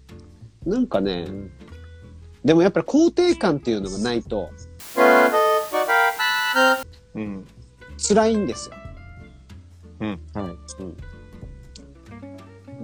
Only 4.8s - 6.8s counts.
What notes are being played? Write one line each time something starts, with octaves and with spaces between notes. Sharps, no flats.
A3 B3 C#4 F4 B4 C6
A4 D#5
D#4 F#4 D5 C#6
A#4 F5 G5 B5
A5 B5 E6 F#6
C4 A#5 F6 G6